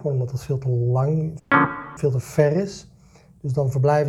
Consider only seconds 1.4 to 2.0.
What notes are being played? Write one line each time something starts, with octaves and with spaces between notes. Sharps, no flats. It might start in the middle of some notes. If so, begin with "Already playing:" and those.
D3 F3 A#3 C#4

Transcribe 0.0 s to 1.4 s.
gewoon omdat het veel te lang,